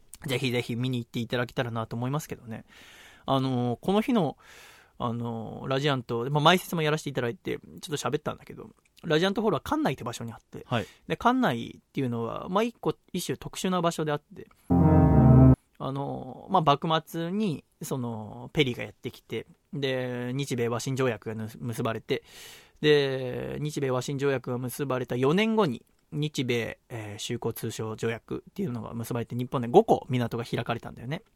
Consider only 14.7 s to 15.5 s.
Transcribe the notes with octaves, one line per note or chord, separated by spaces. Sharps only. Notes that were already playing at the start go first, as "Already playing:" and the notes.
Already playing: F2 C3
D#3
D2 C3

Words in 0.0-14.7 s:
ぜひぜひ見に行っていただけたらなと思いますけどね。あのーこの日の、あのーラジアント、まあ、前説もやらせていただいて、ちょっと喋ったんだけど、ラジアントホールは館内って場所にあって、はい。で、館内っていうのは、まあ、一個、一種特殊な場所であって、